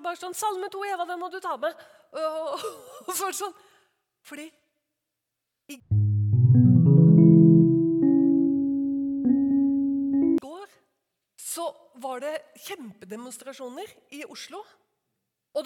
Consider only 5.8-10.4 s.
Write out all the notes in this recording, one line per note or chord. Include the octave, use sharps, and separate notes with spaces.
G#2
B2
C#3
B3
F#3
E3
C#3
E3
G#3
E4
C#4
B3
C#4
C#4
C#4
E4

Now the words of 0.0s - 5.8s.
bare sånn 'Salme 2, Eva, den må du ta med.' Og, og så sånn. Fordi i